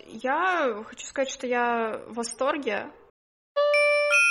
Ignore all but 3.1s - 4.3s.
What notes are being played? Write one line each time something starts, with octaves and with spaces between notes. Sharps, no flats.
D5
D7
F6 D#7 E7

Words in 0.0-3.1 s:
Я хочу сказать, что я в восторге,